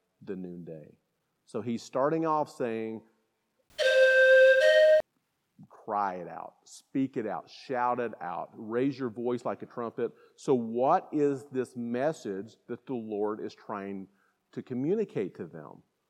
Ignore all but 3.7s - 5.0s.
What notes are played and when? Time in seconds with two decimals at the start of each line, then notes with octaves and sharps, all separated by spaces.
3.79 D#5
3.83 C5
4.60 D#5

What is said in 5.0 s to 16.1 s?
cry it out, speak it out, shout it out, raise your voice like a trumpet. So, what is this message that the Lord is trying to communicate to them?